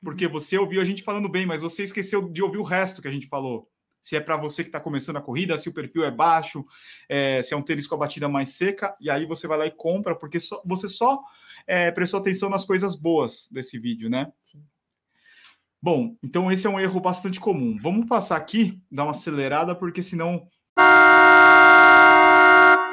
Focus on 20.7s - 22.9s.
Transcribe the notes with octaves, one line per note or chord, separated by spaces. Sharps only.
D#4 F#4 F5 F6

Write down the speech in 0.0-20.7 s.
Porque uhum. você ouviu a gente falando bem, mas você esqueceu de ouvir o resto que a gente falou se é para você que está começando a corrida, se o perfil é baixo, é, se é um tênis com a batida mais seca, e aí você vai lá e compra, porque só, você só é, prestou atenção nas coisas boas desse vídeo, né? Sim. Bom, então esse é um erro bastante comum. Vamos passar aqui, dar uma acelerada, porque senão